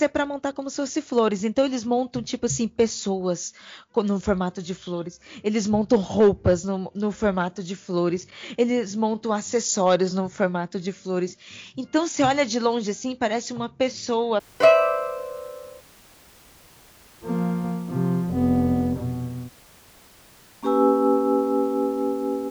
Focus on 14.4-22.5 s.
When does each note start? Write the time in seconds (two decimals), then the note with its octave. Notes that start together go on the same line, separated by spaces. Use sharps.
14.60 B4 C5 D5 E5
17.24 F3 A#3
17.88 C3 F3
18.28 F1 B3
18.97 B2
20.63 A#3 C#4 G4 B4 G#5 E6